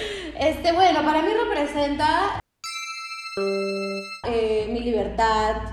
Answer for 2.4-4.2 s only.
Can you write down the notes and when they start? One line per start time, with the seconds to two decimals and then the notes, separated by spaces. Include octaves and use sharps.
2.64 E6 C7 D7
3.37 G3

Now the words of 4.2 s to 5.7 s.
eh, mi libertad,